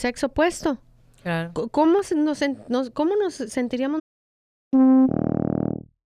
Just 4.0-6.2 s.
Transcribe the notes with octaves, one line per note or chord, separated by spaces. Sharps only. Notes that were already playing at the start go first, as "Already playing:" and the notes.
C4
D#1